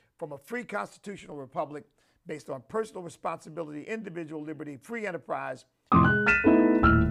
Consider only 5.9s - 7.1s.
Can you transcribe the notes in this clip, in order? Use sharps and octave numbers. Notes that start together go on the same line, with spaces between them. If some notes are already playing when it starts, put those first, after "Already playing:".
F2 A2 C3 C6 D6 D#6
G#3 F#6
F6 A6 B6 D#7 E7
A3 B3 D#4 E4
D#1 A2 E6 F6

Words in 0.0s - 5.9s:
from a free constitutional republic based on personal responsibility, individual liberty, free enterprise,